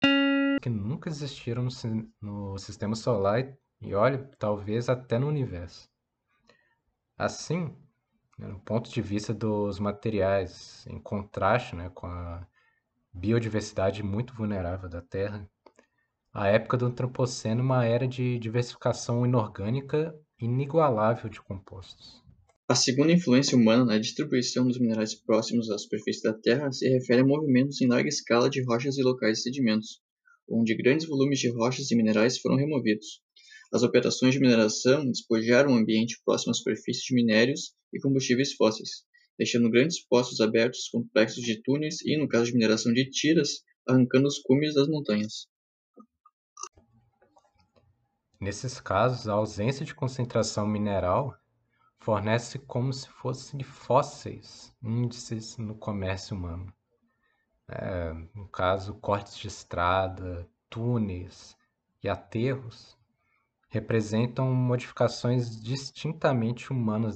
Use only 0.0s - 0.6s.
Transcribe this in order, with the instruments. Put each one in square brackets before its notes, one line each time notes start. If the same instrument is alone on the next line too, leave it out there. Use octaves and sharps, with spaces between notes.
[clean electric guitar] C#4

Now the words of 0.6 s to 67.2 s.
que nunca existiram no, no sistema solar e, e, olha, talvez até no universo. Assim, né, do ponto de vista dos materiais, em contraste né, com a biodiversidade muito vulnerável da Terra, a época do Antropoceno uma era de diversificação inorgânica inigualável de compostos. A segunda influência humana na distribuição dos minerais próximos à superfície da Terra se refere a movimentos em larga escala de rochas e locais de sedimentos, onde grandes volumes de rochas e minerais foram removidos. As operações de mineração despojaram o ambiente próximo à superfície de minérios e combustíveis fósseis, deixando grandes poços abertos complexos de túneis e, no caso de mineração de tiras, arrancando os cumes das montanhas. Nesses casos, a ausência de concentração mineral fornece como se fossem fósseis índices no comércio humano. É, no caso, cortes de estrada, túneis e aterros representam modificações distintamente humanas